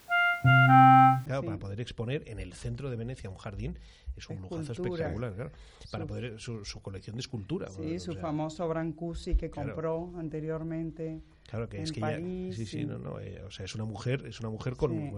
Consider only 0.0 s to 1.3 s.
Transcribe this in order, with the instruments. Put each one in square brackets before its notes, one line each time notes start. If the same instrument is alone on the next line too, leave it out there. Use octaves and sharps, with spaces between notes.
[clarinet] F5
[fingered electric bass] C3 [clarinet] F5
[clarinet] C4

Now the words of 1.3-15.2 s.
para poder exponer en el centro de Venecia un jardín. Es un lujazo espectacular, claro, para poder su, colección de escultura. Sí, su famoso Brancusi que compró anteriormente Claro que en es que París, sí, sí, y- no, no, eh, o sea, es una mujer, es una mujer con, Sí.